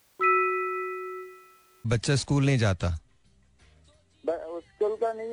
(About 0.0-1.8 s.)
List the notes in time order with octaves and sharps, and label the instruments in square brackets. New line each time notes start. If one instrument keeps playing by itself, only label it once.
[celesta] F#4 E6 B6 D#7